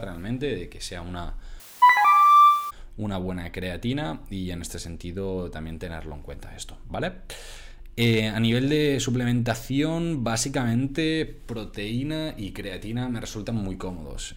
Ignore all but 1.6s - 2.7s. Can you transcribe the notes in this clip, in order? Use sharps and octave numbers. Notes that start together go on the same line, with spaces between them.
B5
B6
G#5
D6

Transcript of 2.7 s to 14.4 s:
una buena creatina y en este sentido también tenerlo en cuenta esto, ¿vale? Eh, a nivel de suplementación, básicamente proteína y creatina me resultan muy cómodos.